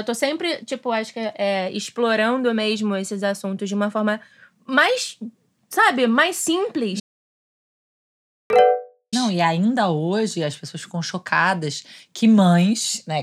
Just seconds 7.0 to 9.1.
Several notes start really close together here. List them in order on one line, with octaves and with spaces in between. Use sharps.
A4 B4 F#5 D5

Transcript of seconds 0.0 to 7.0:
Eu tô sempre, tipo, acho que é, explorando mesmo esses assuntos de uma forma mais, sabe? Mais simples.